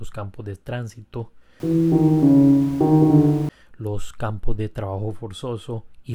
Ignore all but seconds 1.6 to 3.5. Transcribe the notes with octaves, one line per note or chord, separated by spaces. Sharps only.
E3
D#3
C#3
D#3
D#3
D3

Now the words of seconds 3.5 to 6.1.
los campos de trabajo forzoso y